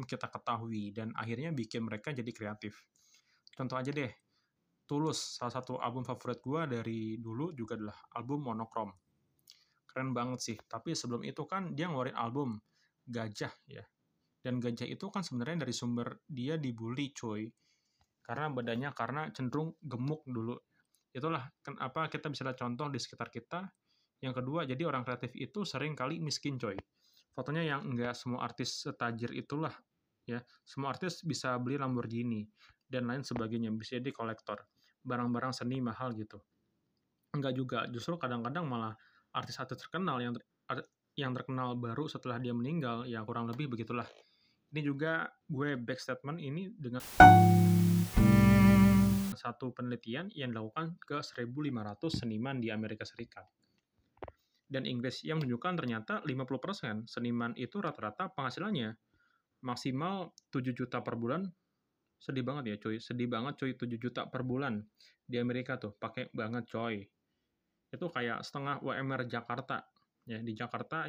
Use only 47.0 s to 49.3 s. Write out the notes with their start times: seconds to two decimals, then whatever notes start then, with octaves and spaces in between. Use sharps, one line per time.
47.20 G#2 F3 F#5
48.17 C2 A2 G3